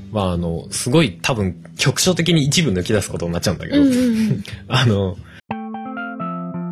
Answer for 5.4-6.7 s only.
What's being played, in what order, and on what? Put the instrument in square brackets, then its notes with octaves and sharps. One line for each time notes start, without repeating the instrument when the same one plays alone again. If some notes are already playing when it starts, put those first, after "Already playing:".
[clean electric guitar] A3 G5
G5
C4
F5
F3 E5
F3